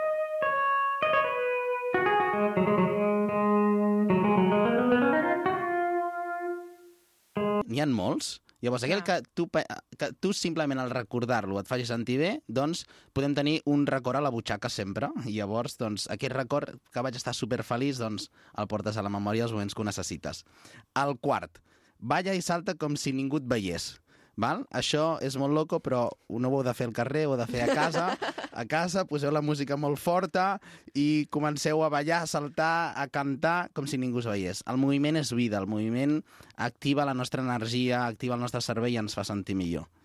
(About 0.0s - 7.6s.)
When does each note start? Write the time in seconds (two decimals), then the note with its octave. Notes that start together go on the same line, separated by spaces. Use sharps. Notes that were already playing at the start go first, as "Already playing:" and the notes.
Already playing: D#5
0.42 C#5
1.02 D#5
1.13 C#5
1.24 B4
1.94 F#4
2.06 G#4
2.20 F#4
2.33 G#3
2.57 F#3
2.67 G#3
2.78 F#3
2.87 G#3
3.29 G#3
4.10 F#3
4.24 G#3
4.37 F#3
4.52 G#3
4.65 A#3
4.78 B3
4.92 B3
5.02 C#4
5.13 D#4
5.23 F4
5.46 F#4
5.53 F4
7.37 G#3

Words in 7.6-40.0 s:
N'hi ha molts. Llavors, aquell que tu, que tu simplement al recordar-lo et faci sentir bé, doncs podem tenir un record a la butxaca sempre. I llavors, doncs, aquest record que vaig estar superfeliç, doncs el portes a la memòria els moments que ho necessites. El quart, balla i salta com si ningú et veiés. Val? Això és molt loco, però no ho heu de fer al carrer, ho heu de fer a casa. A casa poseu la música molt forta i comenceu a ballar, a saltar, a cantar, com si ningú us veiés. El moviment és vida, el moviment activa la nostra energia, activa el nostre cervell i ens fa sentir millor.